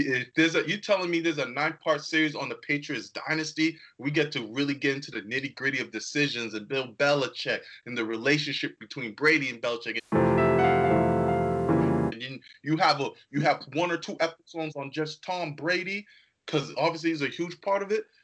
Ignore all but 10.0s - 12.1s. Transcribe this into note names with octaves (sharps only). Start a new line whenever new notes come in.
F2 C3 E3 A3
E5
F#5
F5
F5
F2 C3 E3 A3 E5
F5
F2 C#3 E3 G3 A#3